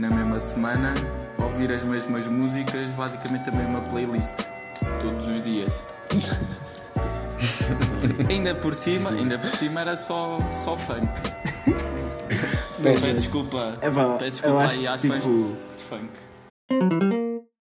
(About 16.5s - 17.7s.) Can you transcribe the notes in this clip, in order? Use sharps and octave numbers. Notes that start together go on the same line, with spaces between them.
C4
F#3
E3
G3
A#3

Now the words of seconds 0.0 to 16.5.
na mesma semana ouvir as mesmas músicas, basicamente a mesma playlist, todos os dias. ainda por cima, ainda por cima era só, só funk. Peço desculpa, É pá, peço eu desculpa acho aí às que, fãs tipo- de funk.